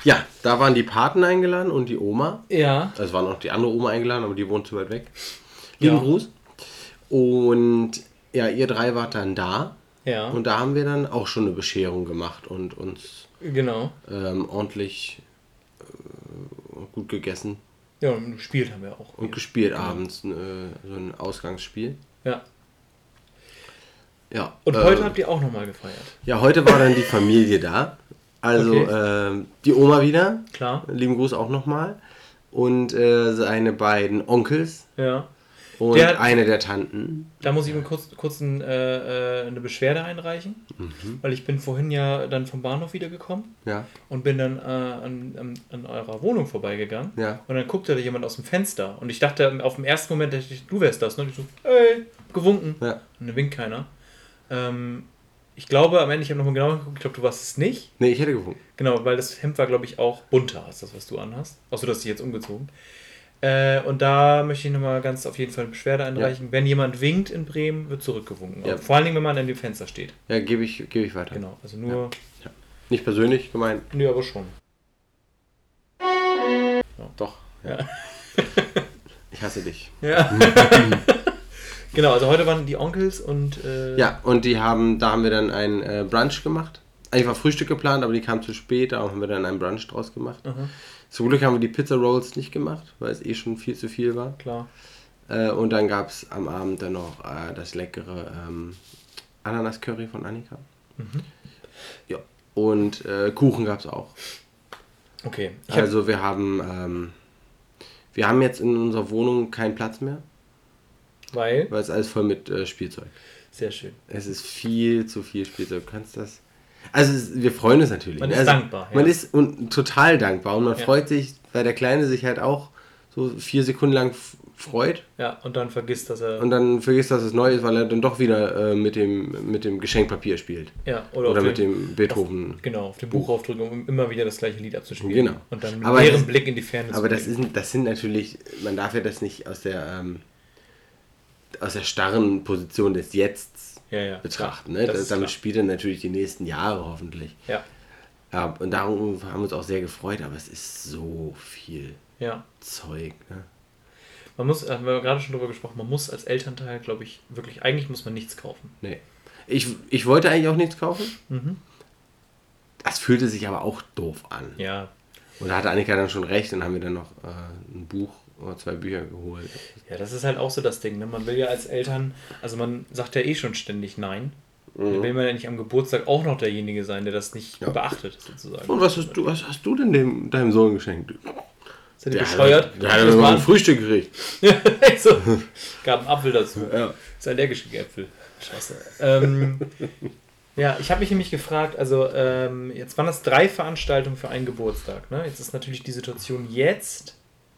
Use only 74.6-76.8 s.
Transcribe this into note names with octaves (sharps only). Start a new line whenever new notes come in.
F#4
B3